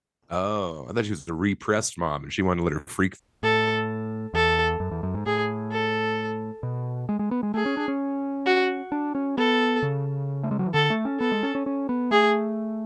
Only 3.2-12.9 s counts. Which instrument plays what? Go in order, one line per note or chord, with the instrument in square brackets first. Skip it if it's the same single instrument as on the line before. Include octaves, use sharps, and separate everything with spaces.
[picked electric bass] A2 [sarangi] A4
[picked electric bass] E2 [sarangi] A4
[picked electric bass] F#2
E2
F#2
G#2
[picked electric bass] A2 [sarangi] G#4
[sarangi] A4
[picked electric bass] B2
G#3
G#3
B3
G#3
[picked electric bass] A3 [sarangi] G#4
[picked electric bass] C#4
D4
C#4
[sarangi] F#4
[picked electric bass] D4
C#4
[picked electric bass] B3 [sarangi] A4
[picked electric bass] C#3
A3
G#3
F#3
E3
[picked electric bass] D3 [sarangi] A4
[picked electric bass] A3
C#4
[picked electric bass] B3 [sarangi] A4
[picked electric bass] G#3
C#4
C#4
C#4
B3
[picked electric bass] A3 [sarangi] G#4